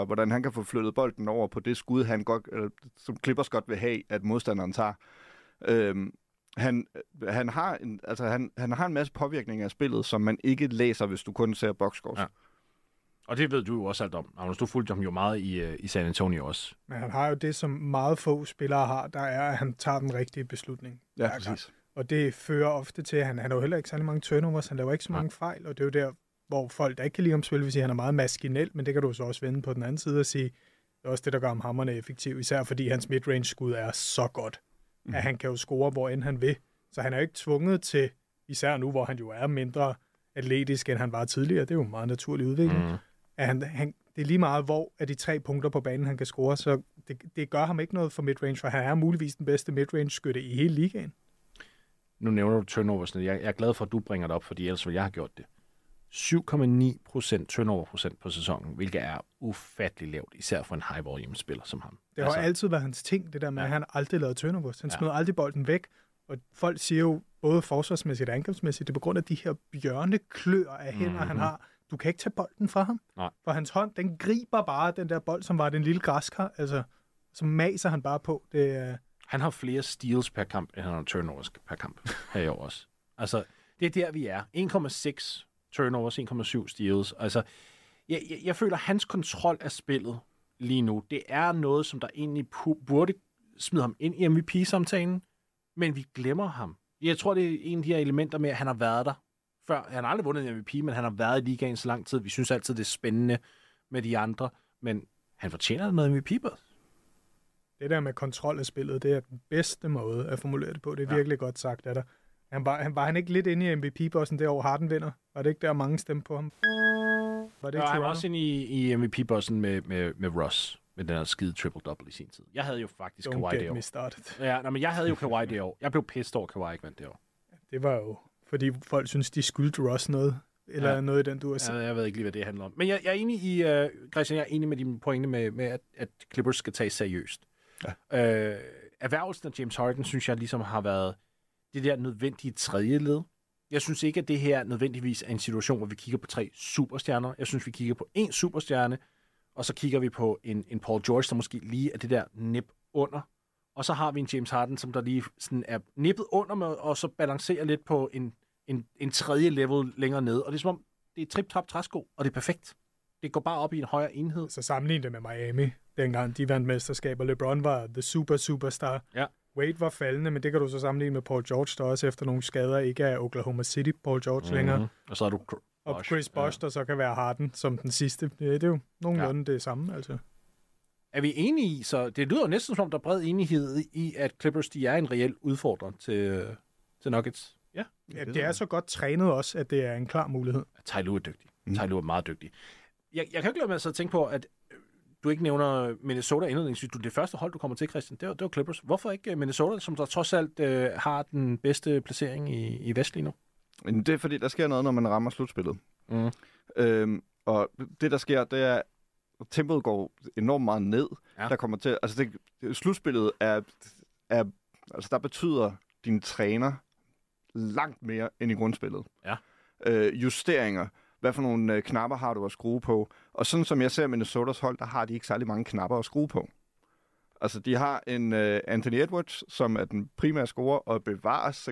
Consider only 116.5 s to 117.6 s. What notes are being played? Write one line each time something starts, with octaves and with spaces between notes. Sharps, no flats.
A3 G#6